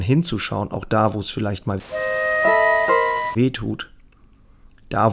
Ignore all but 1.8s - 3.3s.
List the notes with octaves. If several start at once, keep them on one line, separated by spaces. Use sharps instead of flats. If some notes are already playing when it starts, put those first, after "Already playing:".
C5 D#5
A4 E5 B5
A#4 C5 B5